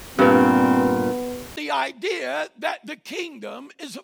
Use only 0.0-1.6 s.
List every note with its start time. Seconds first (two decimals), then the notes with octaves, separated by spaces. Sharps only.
0.19 G2 A#2 B3 C4 G4 A#4 B4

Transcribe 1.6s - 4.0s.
the idea that the kingdom is